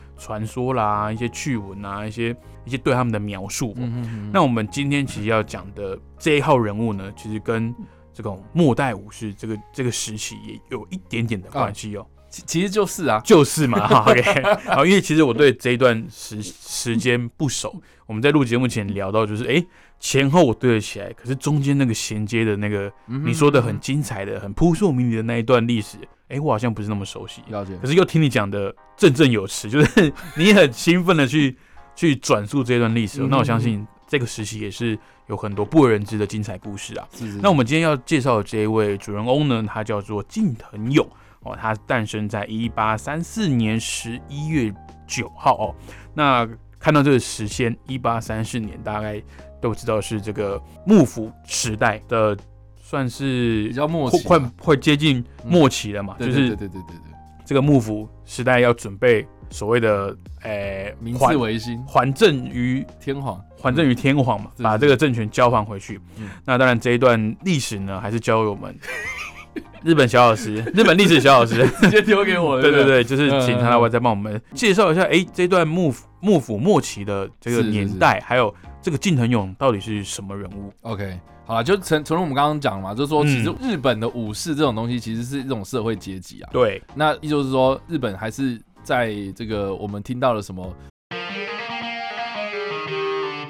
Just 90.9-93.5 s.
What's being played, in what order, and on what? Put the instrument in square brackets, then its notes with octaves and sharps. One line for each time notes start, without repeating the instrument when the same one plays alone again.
[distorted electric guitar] F3 [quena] A#4
[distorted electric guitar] G3
[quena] G#4
[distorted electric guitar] G#3 [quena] A#4
[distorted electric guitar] A#3
[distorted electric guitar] A#3 [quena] G5
[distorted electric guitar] A#3 [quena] F5
[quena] G5
[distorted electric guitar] G#3
[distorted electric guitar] A#3 [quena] F5
[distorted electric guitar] G#3 [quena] D#5
[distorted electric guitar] G3 [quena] G#4
[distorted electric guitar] D#3
[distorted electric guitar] D#3 [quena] G4
[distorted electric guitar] D3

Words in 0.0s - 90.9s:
传说啦、一些趣闻啊、一些一些对他们的描述哦。嗯哼，那我们今天其实要讲的这一号人物呢，其实跟这种末代武士这个这个时期也有一点点的关系哦。其其实就是啊，就是嘛， 哈，OK，好，因为其实我对这一段时时间不熟，我们在录节目前聊到，就是哎、诶前后我对得起来，可是中间那个衔接的那个嗯你说的很精彩的、很扑朔迷离的那一段历史，哎、我好像不是那么熟悉，了解。可，是又听你讲的振振有词，就是 你很兴奋的去去转述这段历史，嗯那我相信这个时期也是有很多不为人知的精彩故事啊。是是那我们今天要介绍的这一位主人翁呢，他叫做近藤勇哦，他诞生在一八三四年十一月九号哦。那看到这个时间，一八三四年，大概都知道是这个幕府时代的算是比较末快快快接近末期了嘛，对就是对对对对对对，这个幕府时代要准备所谓的诶明治维新，还政于天皇，还政于天皇嘛，是把这个政权交还回去嗯。那当然这一段历史呢，还是交给我们日本小老师， 日本历史小老师。直接丢给我了。对对对，就是嗯请他来外再帮我们介绍一下，哎，这段幕府幕府末期的这个年代，还有这个近藤勇到底是什么人物？OK，好了，就从从我们刚刚讲嘛，就是说，嗯其实日本的武士这种东西其实是一种社会阶级啊。对，那也就是说，日本还是在这个我们听到了什么